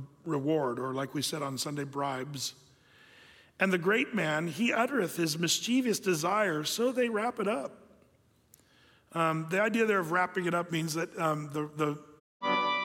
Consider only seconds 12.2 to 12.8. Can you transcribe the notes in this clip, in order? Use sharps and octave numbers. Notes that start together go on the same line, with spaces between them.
F#2 D3 G3 B3 B5 D6